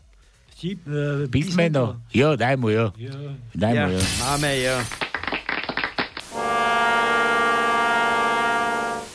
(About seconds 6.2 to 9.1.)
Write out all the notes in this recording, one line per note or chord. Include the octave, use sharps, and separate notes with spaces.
D2 G2 A#3